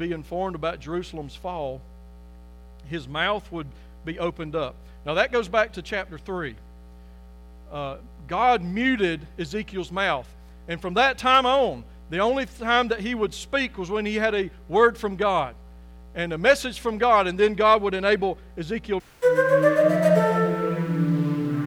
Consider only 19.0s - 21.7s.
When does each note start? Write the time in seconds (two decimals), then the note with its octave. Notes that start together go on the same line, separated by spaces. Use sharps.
19.22 D#3 B4
19.36 C5
19.49 C#5
19.62 D5
19.76 F3 D#5
19.89 E5
20.03 D#5
20.15 A4
20.28 E3
20.81 D3
21.35 C3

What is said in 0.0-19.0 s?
be informed about Jerusalem's fall, his mouth would be opened up. Now, that goes back to chapter 3. Uh, God muted Ezekiel's mouth. And from that time on, the only time that he would speak was when he had a word from God and a message from God, and then God would enable Ezekiel